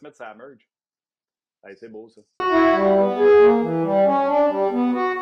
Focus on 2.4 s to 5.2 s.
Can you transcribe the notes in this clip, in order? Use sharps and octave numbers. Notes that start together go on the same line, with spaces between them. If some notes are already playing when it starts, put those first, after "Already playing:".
Already playing: F#4
E4
G3
B3
G#4
A#3
E3
G3
C#4
D4
G3
B3
F#4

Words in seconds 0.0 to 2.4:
mettre sa merge. Hey, c'est beau, ça.